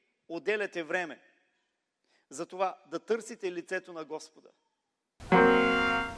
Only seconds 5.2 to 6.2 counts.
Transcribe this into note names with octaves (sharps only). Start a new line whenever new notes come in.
F#3 A#3 C4 F5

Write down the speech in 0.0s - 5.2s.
отделяте време за това да търсите лицето на Господа.